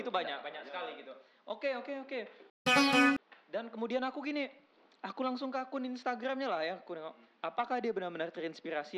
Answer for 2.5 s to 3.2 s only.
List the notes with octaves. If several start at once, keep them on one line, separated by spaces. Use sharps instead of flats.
B3
C#4
B3